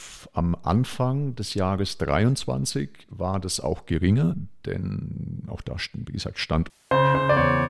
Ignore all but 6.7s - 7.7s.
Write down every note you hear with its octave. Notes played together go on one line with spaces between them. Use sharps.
C#3 C5
C#3 C5
D5
E2 C#5